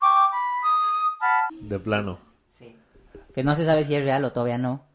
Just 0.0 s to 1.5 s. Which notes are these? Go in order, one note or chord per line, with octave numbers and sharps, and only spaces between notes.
G5 C#6 D6
B5
D#6
F#5 A5 B5 F6